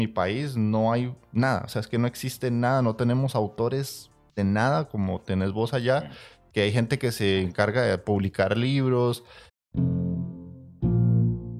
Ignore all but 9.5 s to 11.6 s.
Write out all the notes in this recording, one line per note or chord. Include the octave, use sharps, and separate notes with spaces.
F1 F2 C3
A#1 A#2 F3 A#3